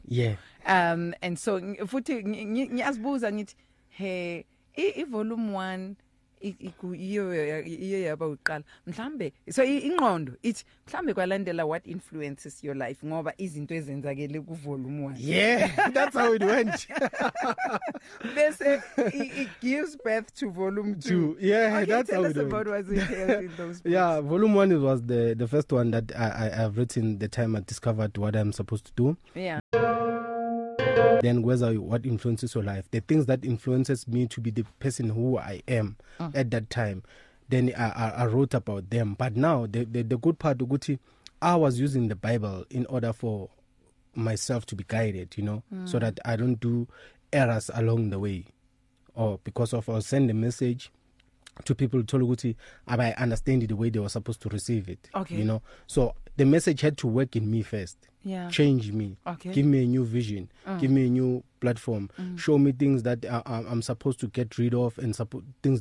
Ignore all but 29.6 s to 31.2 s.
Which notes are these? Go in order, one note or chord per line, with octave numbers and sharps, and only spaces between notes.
A#3
C4
A#3